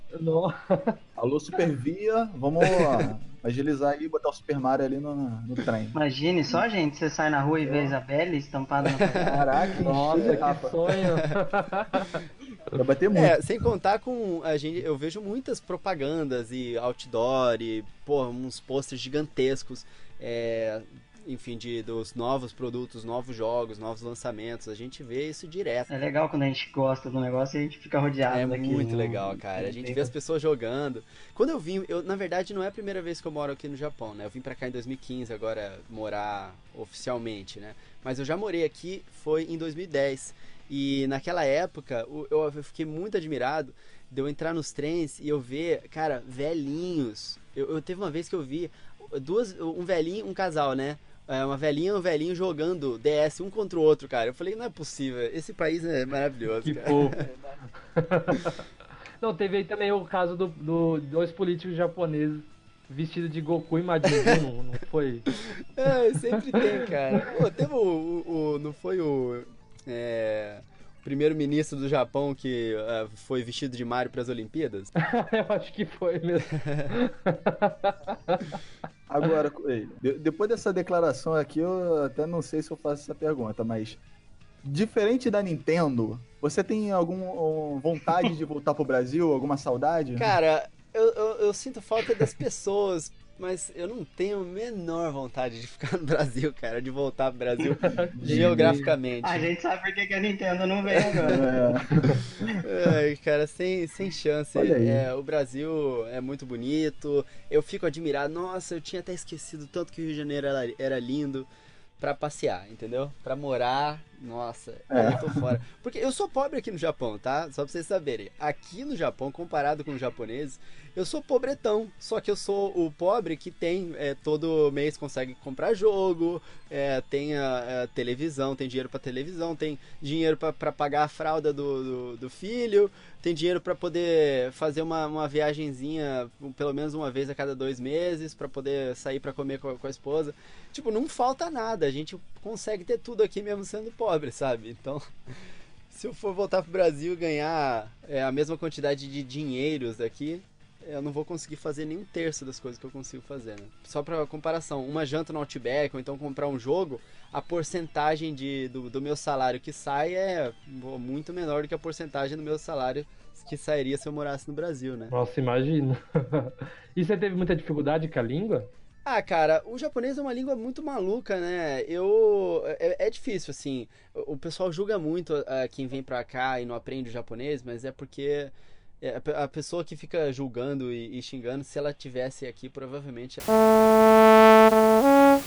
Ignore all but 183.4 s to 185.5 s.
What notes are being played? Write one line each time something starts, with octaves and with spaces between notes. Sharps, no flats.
A3
A3
C#4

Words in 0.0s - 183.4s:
Não. Alô, Supervia, vamos agilizar aí e botar o Super Mario ali no, no trem. Imagine só, gente, você sai na rua e vê a Isabelle estampada na. Caraca, Nossa, que sonho. Vai bater muito. É, sem contar com a gente, eu vejo muitas propagandas e outdoor e pô, uns posters gigantescos, é, enfim, de dos novos produtos, novos jogos, novos lançamentos. A gente vê isso direto. É legal quando a gente gosta do negócio e a gente fica rodeado É daquilo. muito legal, cara. A gente vê as pessoas jogando. Quando eu vim, eu, na verdade não é a primeira vez que eu moro aqui no Japão, né? Eu vim pra cá em 2015, agora morar oficialmente, né? Mas eu já morei aqui, foi em 2010. E naquela época, eu fiquei muito admirado de eu entrar nos trens e eu ver, cara, velhinhos. Eu, eu teve uma vez que eu vi duas, um velhinho, um casal, né? É, uma velhinha e um velhinho jogando DS um contra o outro, cara. Eu falei, não é possível. Esse país é maravilhoso, Que cara. fofo. Não, teve aí também o caso do, do dois políticos japoneses vestidos de Goku e Majin não, não foi? É, sempre tem, cara. Pô, teve o, o- o- Não foi o. É, primeiro-ministro do Japão que é, foi vestido de Mario para as Olimpíadas? Eu acho que foi mesmo. Agora, depois dessa declaração aqui, eu até não sei se eu faço essa pergunta, mas diferente da Nintendo, você tem alguma vontade de voltar pro Brasil? Alguma saudade? Cara, eu, eu, eu sinto falta das pessoas, mas eu não tenho a menor vontade de ficar no Brasil, cara, de voltar pro Brasil geograficamente. A gente sabe por que a Nintendo não vem agora. É, Ai, cara, sem, sem chance. É, o Brasil é muito bonito. Eu fico admirado. Nossa, eu tinha até esquecido tanto que o Rio de Janeiro era, era lindo pra passear, entendeu? Pra morar, Nossa, É. eu tô fora. Porque eu sou pobre aqui no Japão, tá? Só pra vocês saberem. Aqui no Japão, comparado com os japoneses, eu sou pobretão. Só que eu sou o pobre que tem é, todo mês consegue comprar jogo, é, tem a, a televisão, tem dinheiro pra televisão, tem dinheiro pra- pra pagar a fralda do, do, do filho, tem dinheiro pra poder fazer uma, uma viagenzinha pelo menos uma vez a cada dois meses, pra poder sair pra comer com a, com a esposa. Tipo, não falta nada. A gente consegue ter tudo aqui mesmo sendo pobre, sabe? Então, se eu for voltar pro Brasil e ganhar é, a mesma quantidade de dinheiros daqui, eu não vou conseguir fazer nem um terço das coisas que eu consigo fazer, né? Só pra comparação, uma janta no Outback ou então comprar um jogo, a porcentagem de, do, do meu salário que sai é muito menor do que a porcentagem do meu salário que sairia se eu morasse no Brasil, né? Nossa, imagina. e você teve muita dificuldade com a língua? Ah, cara, o japonês é uma língua muito maluca, né? Eu. É, é difícil, assim. O pessoal julga muito ah, quem vem pra cá e não aprende o japonês, mas é porque. é, a pe- A pessoa que fica julgando e, xingando, se ela tivesse aqui, provavelmente